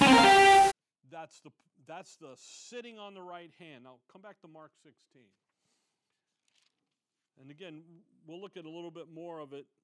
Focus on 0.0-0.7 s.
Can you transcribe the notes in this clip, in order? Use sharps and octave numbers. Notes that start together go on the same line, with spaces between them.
C#4
C4
A#4
F5
G4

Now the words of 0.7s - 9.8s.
that's the that's the sitting on the right hand. Now come back to Mark 16. And again, we'll look at a little bit more of it